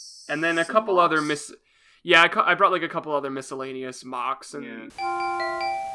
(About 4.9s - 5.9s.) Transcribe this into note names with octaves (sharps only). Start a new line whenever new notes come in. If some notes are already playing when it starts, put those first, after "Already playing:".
F4 G5
G5
E5
G5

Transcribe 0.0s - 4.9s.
and then a some couple other mocks. mis. Yeah, I, cu- I brought like a couple other miscellaneous mocks, and Yeah.